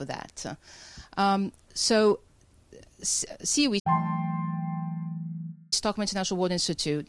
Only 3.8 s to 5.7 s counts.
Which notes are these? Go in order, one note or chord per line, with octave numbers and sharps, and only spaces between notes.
E3 F#3 A3 G5 A5 C6